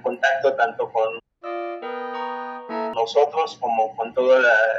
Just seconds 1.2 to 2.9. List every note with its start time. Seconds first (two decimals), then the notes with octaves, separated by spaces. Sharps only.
1.44 F4 D5 D#5 E6
1.82 B3 A#4 B4 D#5 G5
2.14 B4 A#5 C#6
2.69 A#3 E4 A4 E5 G#5 A#5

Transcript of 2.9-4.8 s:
nosotros como con toda la,